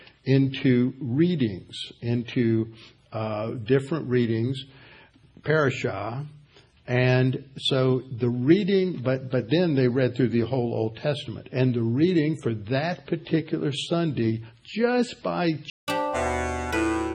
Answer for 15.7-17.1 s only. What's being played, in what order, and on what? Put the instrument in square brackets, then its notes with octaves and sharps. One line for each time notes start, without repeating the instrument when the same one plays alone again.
[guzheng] D4 G4 [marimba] C5
[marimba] D#2 E5 C6 [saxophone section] B2
[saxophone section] A2 [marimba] E4 F4 [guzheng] B4
[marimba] F#4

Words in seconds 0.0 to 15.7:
into readings, into uh, different readings, parashah, and so the reading, but, but then they read through the whole Old Testament. And the reading for that particular Sunday, just by